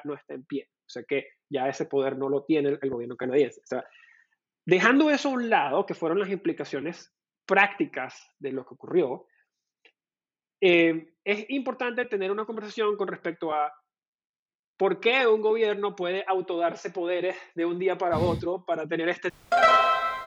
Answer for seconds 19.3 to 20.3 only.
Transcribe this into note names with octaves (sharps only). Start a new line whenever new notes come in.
F5
G5
E5
C5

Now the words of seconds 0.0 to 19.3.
no está en pie. O sea que ya ese poder no lo tiene el, el gobierno canadiense. O sea, dejando eso a un lado, que fueron las implicaciones prácticas de lo que ocurrió, eh, es importante tener una conversación con respecto a por qué un gobierno puede autodarse poderes de un día para otro para tener este